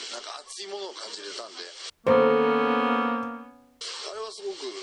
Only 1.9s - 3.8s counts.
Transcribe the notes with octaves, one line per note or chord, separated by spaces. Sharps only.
D#3 A#3 B3 C#4 A4 A#4 C5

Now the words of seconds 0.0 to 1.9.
なんか熱いものを感じれたんで